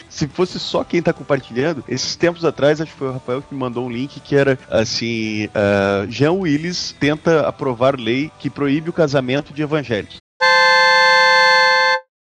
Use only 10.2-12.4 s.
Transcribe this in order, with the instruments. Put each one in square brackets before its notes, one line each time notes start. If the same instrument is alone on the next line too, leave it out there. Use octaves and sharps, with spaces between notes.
[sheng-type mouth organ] C5 A5